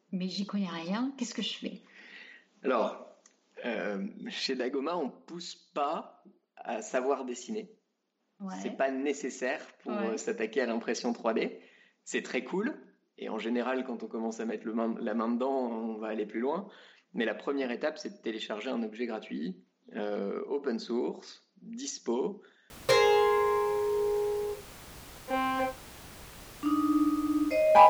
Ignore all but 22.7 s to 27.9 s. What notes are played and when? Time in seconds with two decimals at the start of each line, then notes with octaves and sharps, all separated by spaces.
22.89 G#4 A#4 C5
25.29 C4
26.63 D4 D#4
27.51 C5 C#5 D#5
27.75 G5 G#5 B5